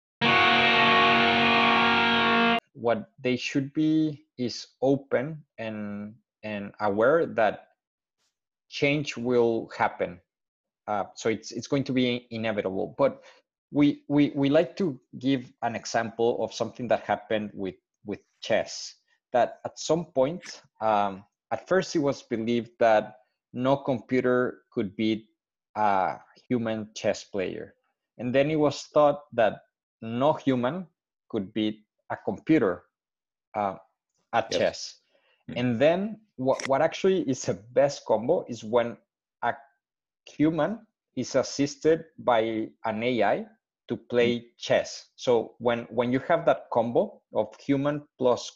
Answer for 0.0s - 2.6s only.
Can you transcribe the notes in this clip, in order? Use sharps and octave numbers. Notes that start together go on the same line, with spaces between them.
A#3 F#4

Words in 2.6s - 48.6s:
what they should be is open and and aware that change will happen. Uh, so it's it's going to be inevitable. But we we we like to give an example of something that happened with with chess. That at some point, um, at first, it was believed that no computer could beat a human chess player, and then it was thought that no human could beat a computer uh, at yes. chess. And then what, what actually is the best combo is when a human is assisted by an AI to play mm-hmm. chess. So when when you have that combo of human plus